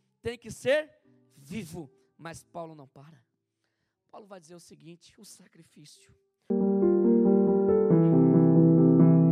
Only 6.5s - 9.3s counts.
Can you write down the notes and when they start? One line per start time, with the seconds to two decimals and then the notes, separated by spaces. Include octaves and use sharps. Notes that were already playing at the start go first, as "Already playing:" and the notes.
Already playing: G3 A#3
6.61 G3
6.82 F4
7.04 A#3
7.25 G3
7.47 G3
7.68 A4
7.90 E3
8.12 C3
8.34 E3
8.56 E3
8.78 C3
8.99 E3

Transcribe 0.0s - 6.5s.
tem que ser vivo. Mas Paulo não para. Paulo vai dizer o seguinte: o sacrifício